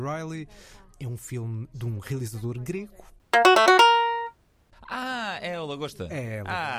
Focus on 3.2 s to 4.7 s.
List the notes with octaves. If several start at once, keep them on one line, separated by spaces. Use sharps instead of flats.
A#3
F#4
A3
F#4
A#4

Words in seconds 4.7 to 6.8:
Ah, é o Lagosta. É, o ah.